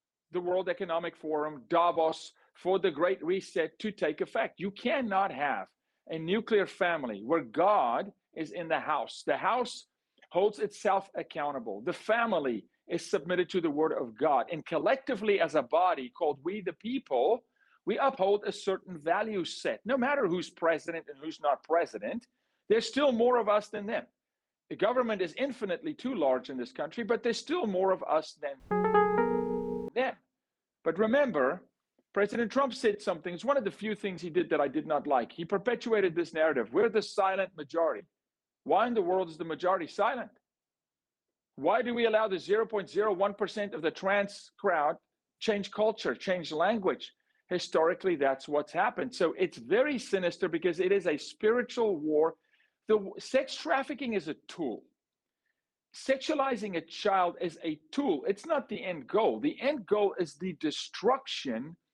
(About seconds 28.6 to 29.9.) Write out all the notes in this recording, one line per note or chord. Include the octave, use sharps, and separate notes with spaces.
F#3 G#4
A4
G#4
B3 A#4